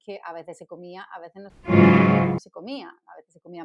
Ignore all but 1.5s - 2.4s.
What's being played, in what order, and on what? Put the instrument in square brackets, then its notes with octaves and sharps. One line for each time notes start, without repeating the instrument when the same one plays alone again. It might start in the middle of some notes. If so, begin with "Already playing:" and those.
[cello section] G#2 C#3 E3 F#3 F4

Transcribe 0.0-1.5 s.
que a veces se comía, a veces no